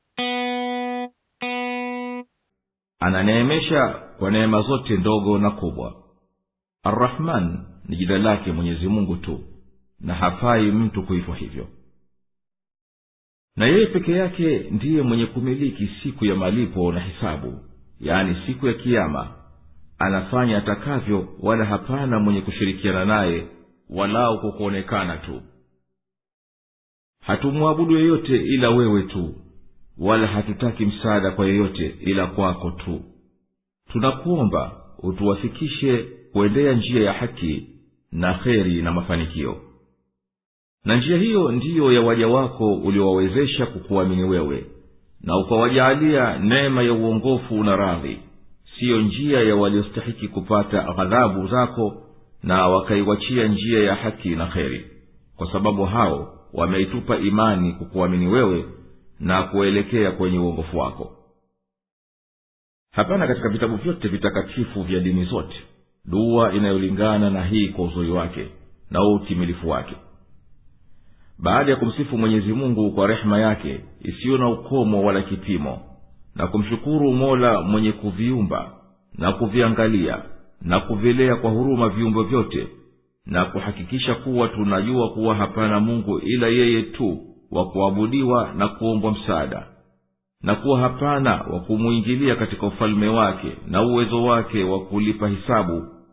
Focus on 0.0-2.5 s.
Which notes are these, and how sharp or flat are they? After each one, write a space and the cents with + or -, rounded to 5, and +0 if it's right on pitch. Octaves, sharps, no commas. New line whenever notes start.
B3 -5
B3 -5